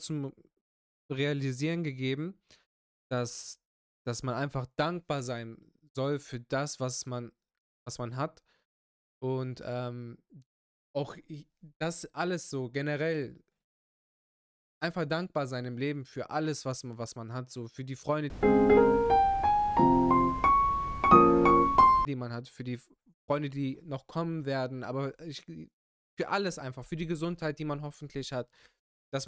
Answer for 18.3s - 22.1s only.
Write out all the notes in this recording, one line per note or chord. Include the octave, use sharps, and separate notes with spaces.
C#3 G#3 C4 G#4
G#4
A#4
G5
G#5
C3 F3 C4 A#5
C6
C#6
C#6
F3 A#3 C#4 D#6
C#6
C6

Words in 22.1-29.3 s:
die man hat, für die Freunde, die noch kommen werden, aber ich, für alles einfach, für die Gesundheit, die man hoffentlich hat, dass